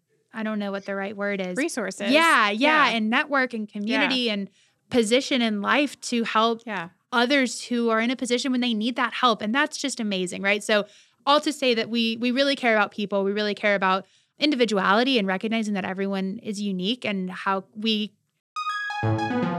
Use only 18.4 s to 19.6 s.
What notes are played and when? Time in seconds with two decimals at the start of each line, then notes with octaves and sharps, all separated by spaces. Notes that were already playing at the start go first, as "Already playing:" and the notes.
18.56 D#6
18.69 G#6
18.90 G#5
19.03 A2
19.18 G#5
19.30 B3
19.42 F3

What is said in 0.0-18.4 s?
I don't know what the right word is. Resources. Yeah, yeah, Yeah. and network and community and position in life to help Yeah. Others who are in a position when they need that help and that's just amazing right? So all to say that we we really care about people. We really care about individuality and recognizing that everyone is unique and how we